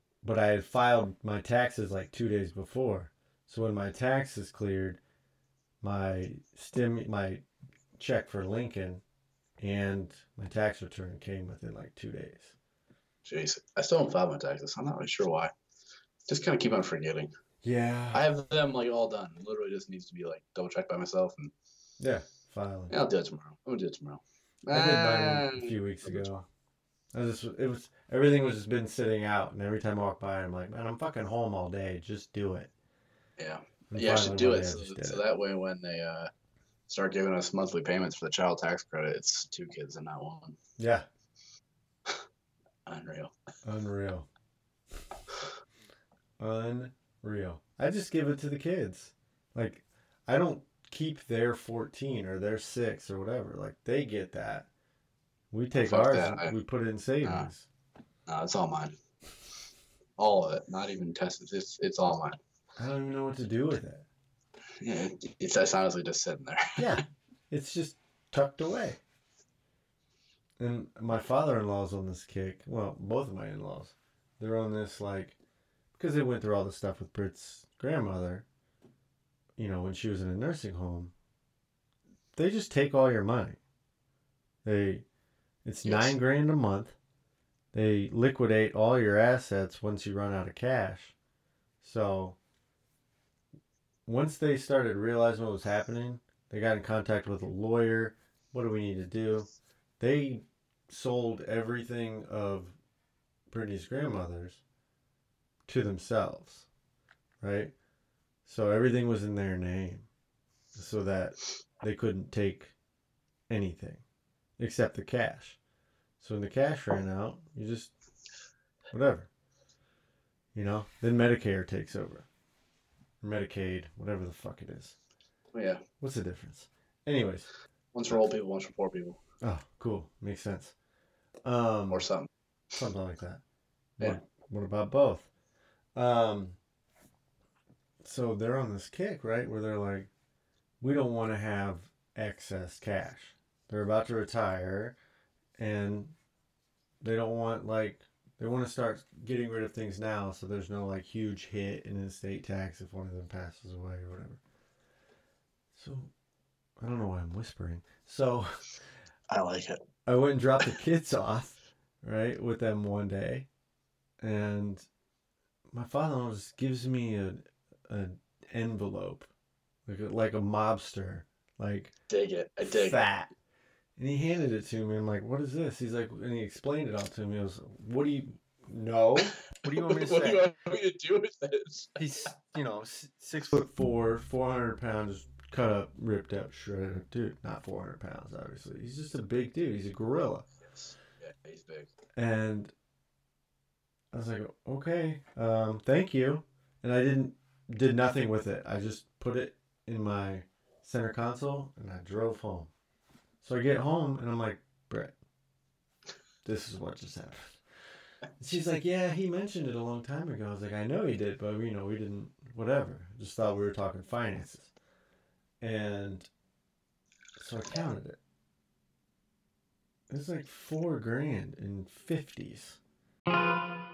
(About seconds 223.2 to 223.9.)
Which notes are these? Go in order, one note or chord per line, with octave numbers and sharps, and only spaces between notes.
F3 F4 G#4 B4